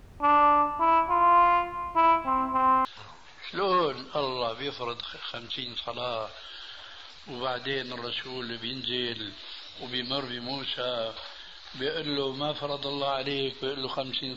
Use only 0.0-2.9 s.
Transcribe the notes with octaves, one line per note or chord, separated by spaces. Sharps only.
D4
E4
F4
E4
C4
C4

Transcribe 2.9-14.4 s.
شلون الله بيفرض خمسين صلاة وبعدين الرسول بينزل وبيمر بموسى بيقول له ما فرض الله عليك؟ بيقول له خمسين